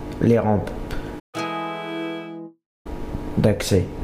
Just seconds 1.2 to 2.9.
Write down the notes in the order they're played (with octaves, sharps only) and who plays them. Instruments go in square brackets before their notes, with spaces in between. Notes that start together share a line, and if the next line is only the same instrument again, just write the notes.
[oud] E3 G#3 G#4 [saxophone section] A3 B3 E4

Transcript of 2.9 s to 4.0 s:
d'accès.